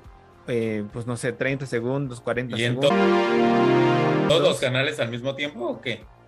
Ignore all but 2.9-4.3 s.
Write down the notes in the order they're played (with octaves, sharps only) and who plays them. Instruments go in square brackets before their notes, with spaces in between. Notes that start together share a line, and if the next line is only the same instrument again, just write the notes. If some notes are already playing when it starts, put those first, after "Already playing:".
Already playing: [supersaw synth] G3 A#3 F4
C3 D#3 A#3 F4
C3 G3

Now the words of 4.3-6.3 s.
todos los canales al mismo tiempo o qué?